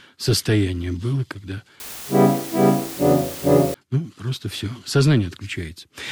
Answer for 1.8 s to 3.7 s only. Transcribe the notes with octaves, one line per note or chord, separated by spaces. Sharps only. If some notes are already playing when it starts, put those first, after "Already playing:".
C#3 G3 B3 E4
C#3 G3 B3 E4
E2 C#3 F#3 B3 D4
E2 C#3 F#3 B3 D4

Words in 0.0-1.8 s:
состояние было, когда